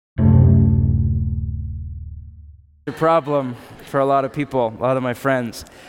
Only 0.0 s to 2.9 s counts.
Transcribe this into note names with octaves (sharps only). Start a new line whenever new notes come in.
D1 F#2 C3 A3